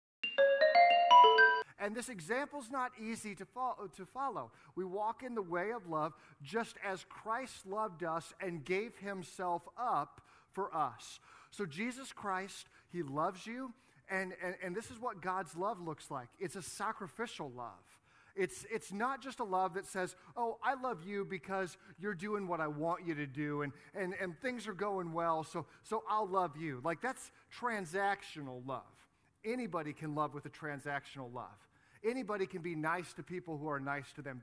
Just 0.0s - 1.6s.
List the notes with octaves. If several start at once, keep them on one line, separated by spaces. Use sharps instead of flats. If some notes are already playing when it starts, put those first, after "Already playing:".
F7
C#5
D#5
F5
F7
B5
A4
G6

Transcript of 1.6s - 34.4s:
And this example is not easy to follow, to follow. We walk in the way of love just as Christ loved us and gave himself up for us. So, Jesus Christ, he loves you. And, and, and this is what God's love looks like it's a sacrificial love. It's, it's not just a love that says, oh, I love you because you're doing what I want you to do and, and, and things are going well, so, so I'll love you. Like, that's transactional love. Anybody can love with a transactional love. Anybody can be nice to people who are nice to them.